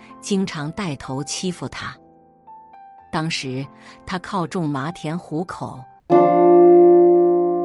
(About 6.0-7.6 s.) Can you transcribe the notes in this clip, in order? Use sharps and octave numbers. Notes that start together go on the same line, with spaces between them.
F3 D4